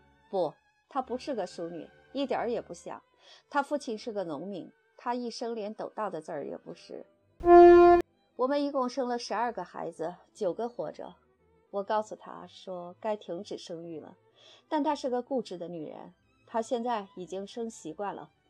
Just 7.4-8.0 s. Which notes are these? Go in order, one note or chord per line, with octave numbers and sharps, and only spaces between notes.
F4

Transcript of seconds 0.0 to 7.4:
不，她不是个淑女，一点儿也不像。她父亲是个农民，她一生连斗大的字儿也不识。